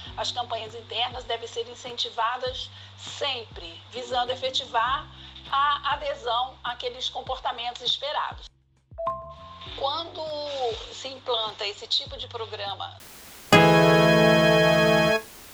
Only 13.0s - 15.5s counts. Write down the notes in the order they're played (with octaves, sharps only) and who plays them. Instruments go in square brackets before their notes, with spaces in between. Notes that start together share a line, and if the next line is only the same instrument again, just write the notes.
[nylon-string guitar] D2 E3 [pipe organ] A3 G#5 [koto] G#4 [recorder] D#5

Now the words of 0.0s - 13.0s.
as campanhas internas devem ser incentivadas sempre, visando efetivar a adesão àqueles comportamentos esperados. Quando se implanta esse tipo de programa